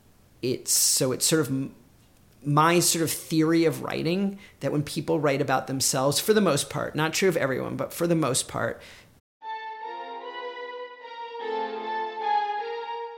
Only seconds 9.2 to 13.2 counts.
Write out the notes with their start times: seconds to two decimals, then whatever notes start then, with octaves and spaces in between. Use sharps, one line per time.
9.44 A4 A5
9.83 C4 F4 G#4 A#4 A#5
10.23 B4 B5
11.02 A#4 A#5
11.41 A3 C4 F4 G#4 A4 A5
11.81 A4 A5
12.22 G#4 G#5
12.60 A#4 A#5